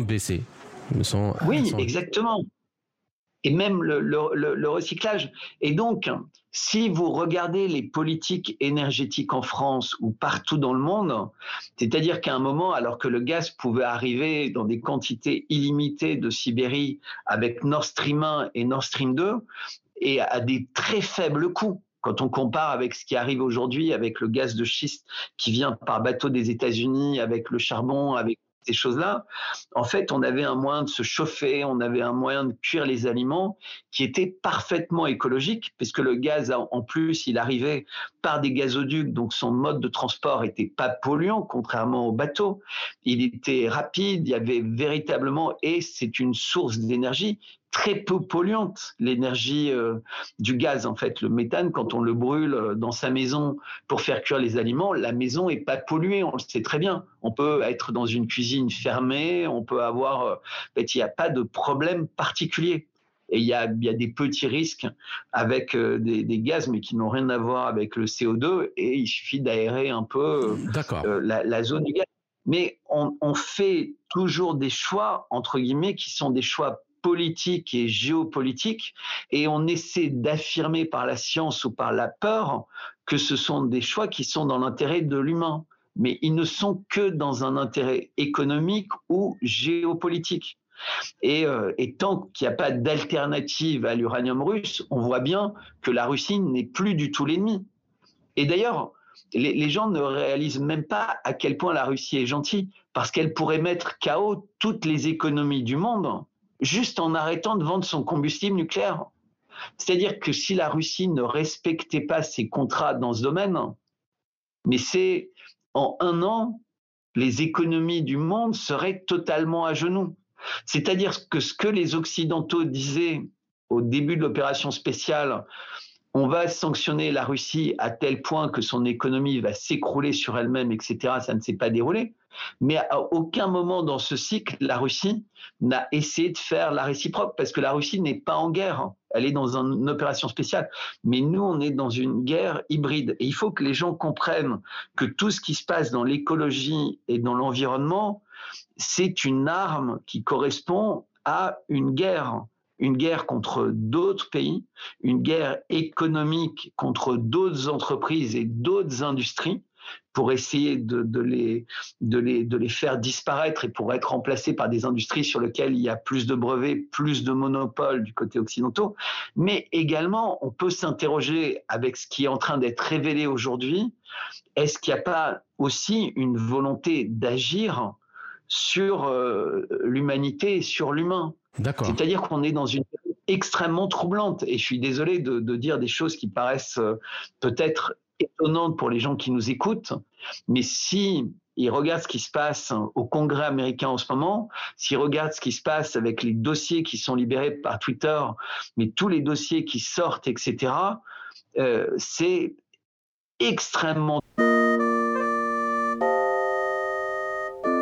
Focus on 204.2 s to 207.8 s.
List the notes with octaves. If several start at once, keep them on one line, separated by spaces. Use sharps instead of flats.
A#3 F4 A#4 D#5
D5
C5
D5
G4 C5 D#5 F5 A5
C4 F4 A4 D5 D#5